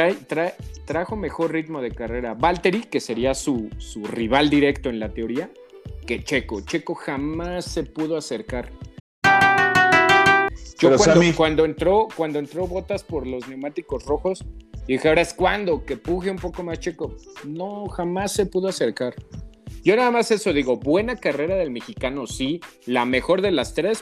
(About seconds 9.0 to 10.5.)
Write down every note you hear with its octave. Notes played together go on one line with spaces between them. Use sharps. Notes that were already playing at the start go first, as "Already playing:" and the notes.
B2 G3 G4
G4
F#4
F#4
E4
G4
G4